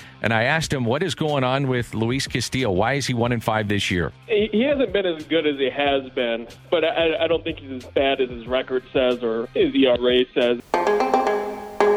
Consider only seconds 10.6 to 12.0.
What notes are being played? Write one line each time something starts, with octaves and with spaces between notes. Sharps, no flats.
F3
G#3
C4
C4
G#3
G#3